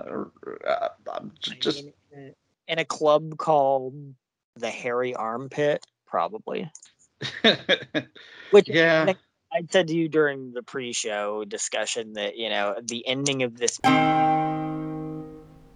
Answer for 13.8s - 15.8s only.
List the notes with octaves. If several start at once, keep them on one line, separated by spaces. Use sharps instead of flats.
D#3 C4 G5